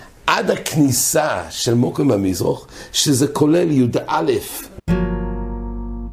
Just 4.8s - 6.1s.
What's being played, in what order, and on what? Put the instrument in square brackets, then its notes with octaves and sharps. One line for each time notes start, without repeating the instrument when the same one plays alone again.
[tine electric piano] G1 [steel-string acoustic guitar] F3 F#3 A#3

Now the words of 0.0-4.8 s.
עד הכניסה של מוקם המזרוח, שזה כולל י"א